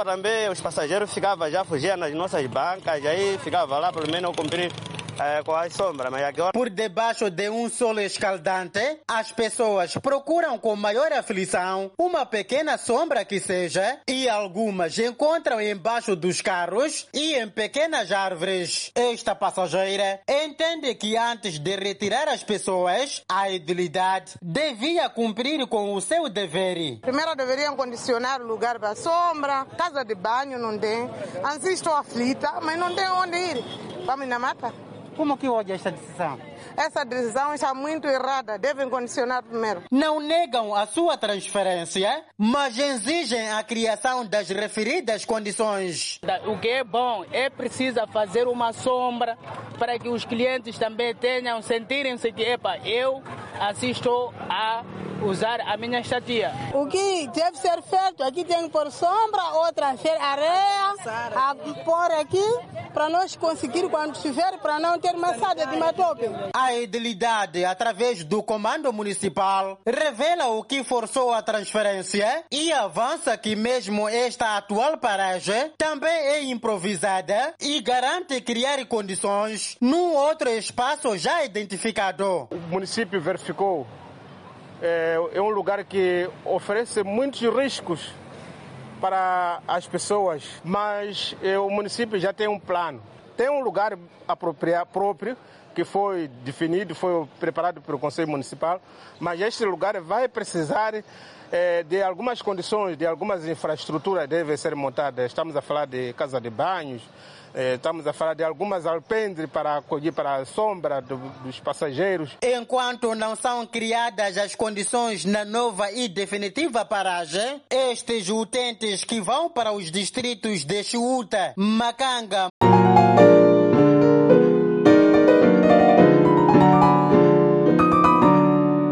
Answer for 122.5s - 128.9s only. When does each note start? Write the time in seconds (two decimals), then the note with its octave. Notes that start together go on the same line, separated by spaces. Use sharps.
122.61 A#2 F#3 A#3 A#5
122.73 G#5
122.85 F#5
122.96 F5 G#5
123.17 F3 G#3 D4 A#4 D5
123.73 D3 G#3 D4
124.01 A#4
124.29 F3 G#3 B3 B4
124.85 D#3 G#3 D#4 A#4 D5
125.14 A#4 D5
125.28 B4 D#5
125.41 D#3 F#3 A#3 D4 B4
125.63 D#5
125.69 D5 F5
125.79 D#5 F#5
125.88 D5 F5
125.97 D3 F3 G#3 D#4 B4 D#5
126.25 B5
126.37 A#5
126.48 G#5
126.54 D3 F#3 D4
126.60 F#5 A#5
126.72 D6
126.81 G#5 B5
127.09 D3 F3 G#3 D4
127.66 F3 B3 D#4
127.79 D#6
127.92 D6
128.04 B5 D#6
128.22 D3 F#3 D4 A#5 D6